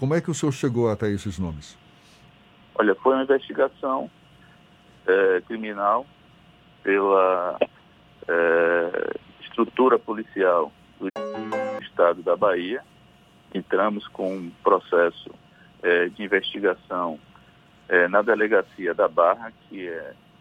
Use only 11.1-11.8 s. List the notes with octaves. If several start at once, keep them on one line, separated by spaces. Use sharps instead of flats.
G#3 C#5
A2
C4 C5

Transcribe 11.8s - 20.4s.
estado da Bahia. Entramos com um processo é, de investigação é, na delegacia da Barra, que é